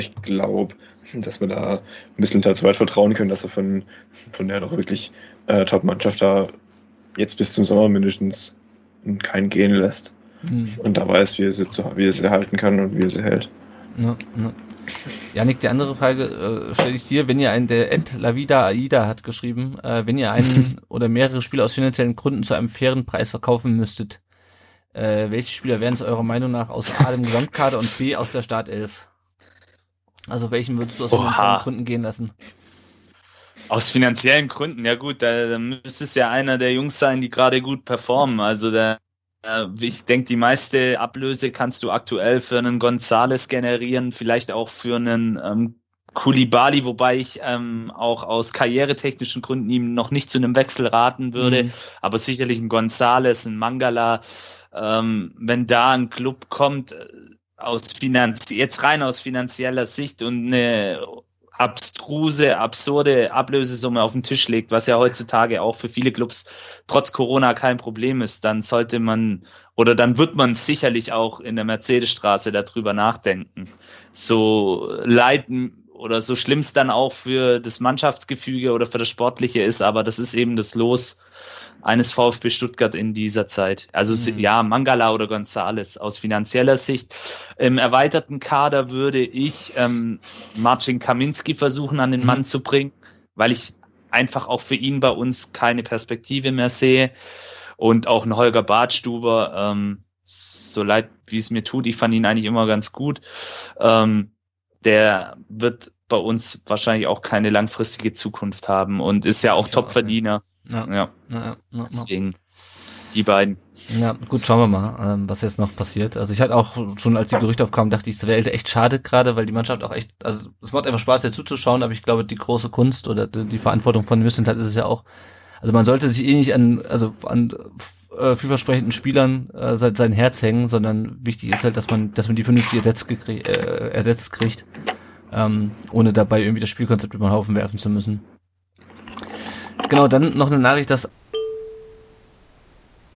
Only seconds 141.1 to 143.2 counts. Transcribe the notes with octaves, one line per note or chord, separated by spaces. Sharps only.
A4 G7